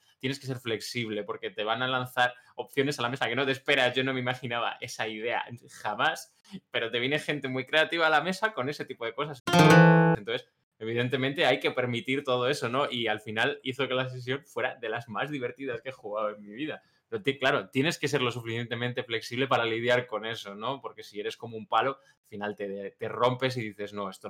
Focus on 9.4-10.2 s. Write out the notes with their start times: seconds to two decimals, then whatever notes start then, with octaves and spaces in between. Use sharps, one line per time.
9.47 F4
9.53 F3
9.59 D#3
9.64 A3
9.70 E3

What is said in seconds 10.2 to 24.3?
Entonces, evidentemente hay que permitir todo eso, ¿no? Y al final hizo que la sesión fuera de las más divertidas que he jugado en mi vida. Pero claro, tienes que ser lo suficientemente flexible para lidiar con eso, ¿no? Porque si eres como un palo, al final te, te rompes y dices, no, esto